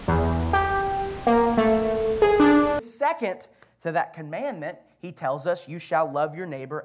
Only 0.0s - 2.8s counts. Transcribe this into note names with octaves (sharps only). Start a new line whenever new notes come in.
E2
G4
A#3
A3
G#4
D4